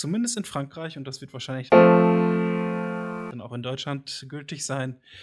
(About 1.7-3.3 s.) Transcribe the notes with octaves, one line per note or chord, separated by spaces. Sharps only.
F3 A3 C4